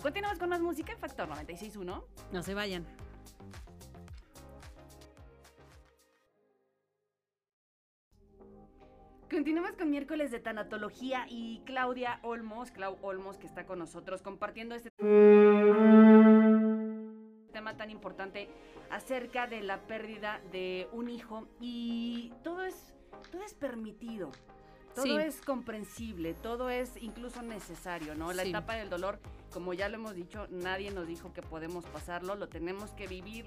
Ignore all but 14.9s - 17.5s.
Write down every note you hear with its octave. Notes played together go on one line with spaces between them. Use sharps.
G#3
A3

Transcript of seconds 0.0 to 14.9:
Continuamos con más música en Factor 961. No se vayan. Con miércoles de tanatología y Claudia Olmos, Clau Olmos, que está con nosotros compartiendo este